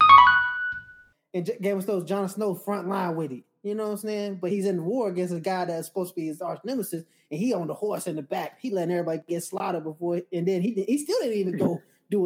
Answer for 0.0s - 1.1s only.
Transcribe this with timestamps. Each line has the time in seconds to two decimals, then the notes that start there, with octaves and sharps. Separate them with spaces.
0.01 D#6
0.09 C#6
0.18 B5
0.27 F#6